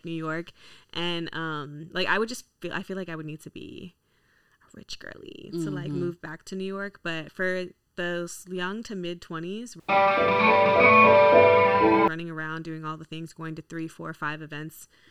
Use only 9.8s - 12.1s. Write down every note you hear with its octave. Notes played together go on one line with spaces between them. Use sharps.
G3 D5 G5
G3
B4 E5
G3
A3
G3 A4 D5
G3
B3 B4 E5
A3
G3 A4 D5
B4 E5
E4 A4